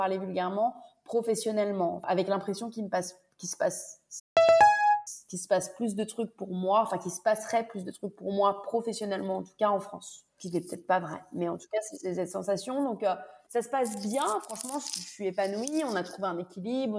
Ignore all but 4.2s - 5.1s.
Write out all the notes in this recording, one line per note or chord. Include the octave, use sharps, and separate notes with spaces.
E5
E5
G#5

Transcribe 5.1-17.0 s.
qu'il se passe plus de trucs pour moi, enfin qu'il se passerait plus de trucs pour moi professionnellement, en tout cas en France qui n'est peut-être pas vrai. Mais en tout cas, c'est cette sensation. Donc, euh, ça se passe bien. Franchement, je, suis épanouie. On a trouvé un équilibre.